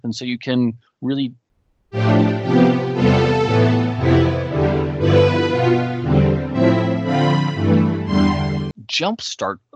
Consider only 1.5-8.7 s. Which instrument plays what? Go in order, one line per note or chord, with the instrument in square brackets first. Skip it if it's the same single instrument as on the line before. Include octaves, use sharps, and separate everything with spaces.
[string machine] A2 F3 A3 D4 G4
C3 F3 B3 G4
E2 C3 G3 B3 F4 A4
A2 E3 B3
F2 C3 E3 B3 E4
E2 D3 G3
G2 D3 F3 B3 E4 B4
B2 B3 F4
E2 D3 G3 C4
A2 F3 C4 E4 E5
D3 F3 C4 F4 B5
G2 E3 A3
E2 D3 G3 C6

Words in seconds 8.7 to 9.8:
jumpstart